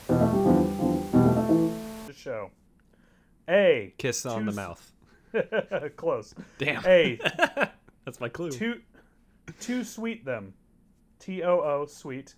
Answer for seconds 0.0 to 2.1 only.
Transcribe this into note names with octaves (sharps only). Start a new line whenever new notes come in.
E2 B2 B3
A3
G3
E2 D3 F3
E2 D3 F3
E2 B2 G3
A3
A3
E3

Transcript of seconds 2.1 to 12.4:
a show. A. Kiss on the mouth. Close. Damn. A. That's my clue. Too, to sweet them. T O O sweet.